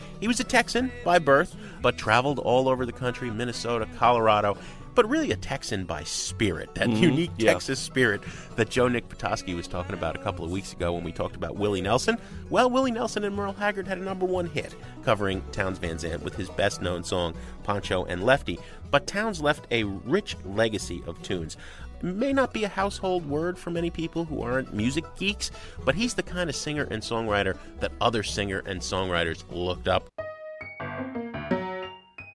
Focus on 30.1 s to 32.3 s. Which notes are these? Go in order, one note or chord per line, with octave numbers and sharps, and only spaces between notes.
D#5
C#7
G1
C4
A#3
D2
F#3
F7
D#7